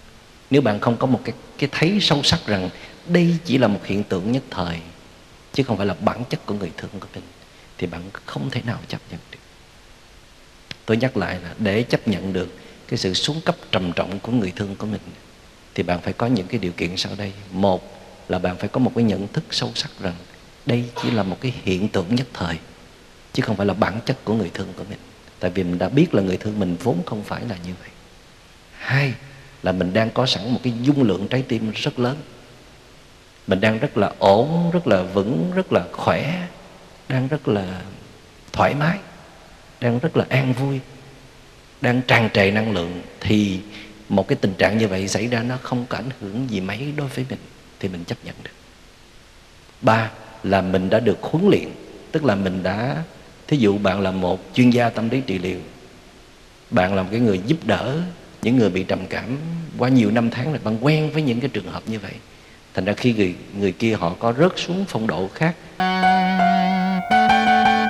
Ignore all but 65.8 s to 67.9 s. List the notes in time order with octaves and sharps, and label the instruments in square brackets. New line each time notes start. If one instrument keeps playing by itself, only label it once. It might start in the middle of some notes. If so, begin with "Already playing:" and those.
Already playing: [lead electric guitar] F#3 [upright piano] F#5
[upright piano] F#5
F5
[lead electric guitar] A3 [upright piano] F#5
[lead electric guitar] A3 [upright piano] G5
[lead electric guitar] A3 [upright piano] F#5
[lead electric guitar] A3 [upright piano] G5